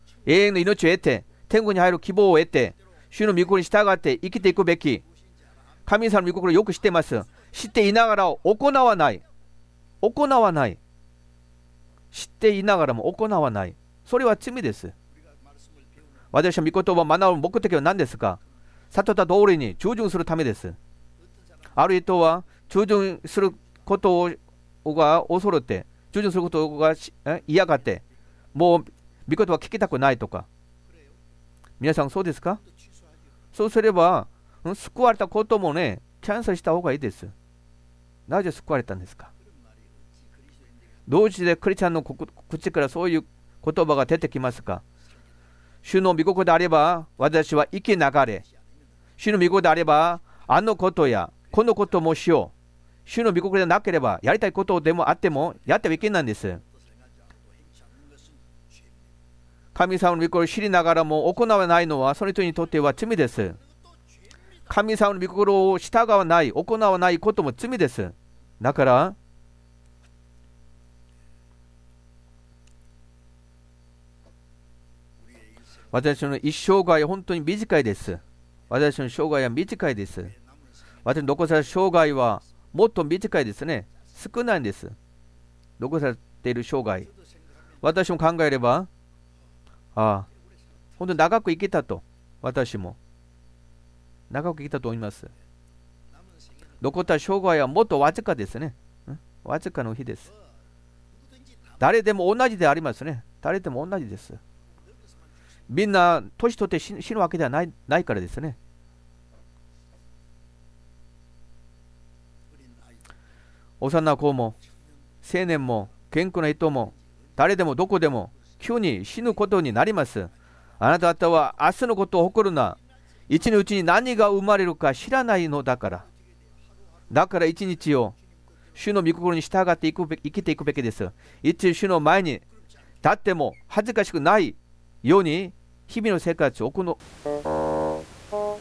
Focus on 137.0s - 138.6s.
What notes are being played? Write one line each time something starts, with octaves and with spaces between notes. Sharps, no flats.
D3
D#2
G#3